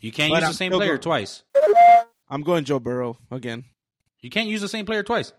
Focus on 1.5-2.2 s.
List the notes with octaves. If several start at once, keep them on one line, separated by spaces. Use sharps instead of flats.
C#5
D#5
G#4
F5